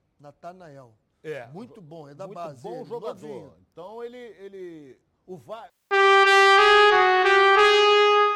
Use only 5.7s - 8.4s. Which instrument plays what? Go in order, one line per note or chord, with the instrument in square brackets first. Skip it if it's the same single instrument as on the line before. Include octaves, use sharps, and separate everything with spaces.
[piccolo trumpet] G4
G4
G#4
F#4
G4
G#4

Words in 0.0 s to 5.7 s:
Natanael. É. Muito bom, é da muito base. bom jogador. Novinho. Então ele, ele o, Va...